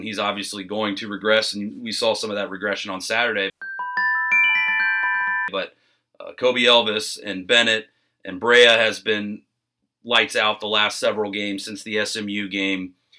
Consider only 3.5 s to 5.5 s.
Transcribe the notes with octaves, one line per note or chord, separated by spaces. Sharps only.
G6
B5
B5 A6
E6
F#6 D7
F#7
A5
B6
A5 A6
G6
C6
B5 A6
G6
B5
A6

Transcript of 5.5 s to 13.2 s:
But uh, Kobe Elvis and Bennett and Brea has been lights out the last several games since the SMU game.